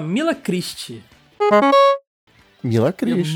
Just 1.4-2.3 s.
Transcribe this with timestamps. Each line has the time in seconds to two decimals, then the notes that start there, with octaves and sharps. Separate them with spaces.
1.41 G#4
1.51 G#3
1.62 C#4
1.72 C#5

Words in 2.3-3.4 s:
Mila Eu Cris.